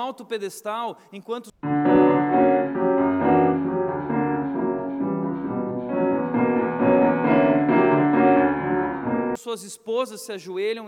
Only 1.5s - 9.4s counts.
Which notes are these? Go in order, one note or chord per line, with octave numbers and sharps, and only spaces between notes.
D3
F#3 B3 D4
D3
A#3 C#4 F#4
C#3
F#3 C#4 G4
F#2
E3 A#3 D4 F#4
C#3
F#3 C#4 G4
D2
D3 A#3
C#3
F#3 A#3 E4
C#3
E3 G3
C#2
B2 G3
B2
F#3 C#4
E2
B2 A#3
E2
B2 F#3 A#3 C#4
E2
D3 A#3 C#4 E4
D3
F#3 A#3 E4 G4
D3
A#3 C#4 F#4
D2
D3 F#3
C#2
B2 A#3